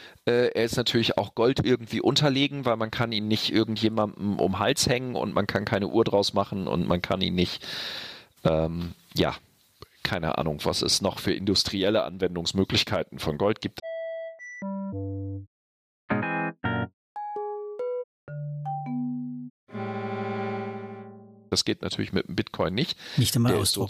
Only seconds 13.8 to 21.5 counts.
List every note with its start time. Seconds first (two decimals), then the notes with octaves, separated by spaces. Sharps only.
13.82 E5
14.39 B6
14.62 G3
14.93 G2
16.10 G#2 B2 G#3 C#4 D#4
16.22 E3 G#3 C4 G#5
16.64 F#2 A#2 D3 A#4
17.16 G#5
17.36 G#4
17.79 B4
18.28 D3
18.66 G5
18.86 B3
19.71 A2 G3 G#3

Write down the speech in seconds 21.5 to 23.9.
Das geht natürlich mit dem Bitcoin nicht. Nicht einmal Der ausdrucken.